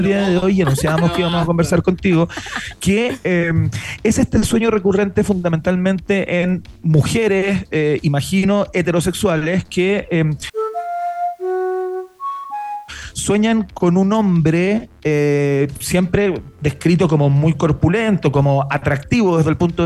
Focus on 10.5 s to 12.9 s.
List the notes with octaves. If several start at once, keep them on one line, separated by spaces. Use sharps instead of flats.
A4
F5
F#4
C#6
G#5